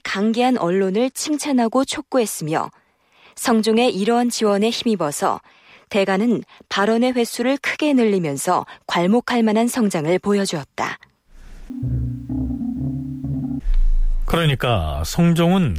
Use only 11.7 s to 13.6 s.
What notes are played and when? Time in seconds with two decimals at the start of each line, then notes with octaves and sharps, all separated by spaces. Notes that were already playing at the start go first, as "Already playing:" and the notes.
Already playing: B3 C#4
11.82 C2 B2
12.29 C2 B2 C4 D4
12.45 B3 C#4
12.60 A#3 C4
12.76 D2 C#3 C4 D4
13.23 D2 C#3 C#4
13.33 C4
13.42 B3 C#4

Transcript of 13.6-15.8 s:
그러니까 성종은